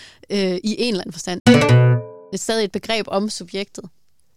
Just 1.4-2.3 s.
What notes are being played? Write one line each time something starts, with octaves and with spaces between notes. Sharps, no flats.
B3
D3
D4
B2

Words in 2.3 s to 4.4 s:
Et stadig et begreb om subjektet.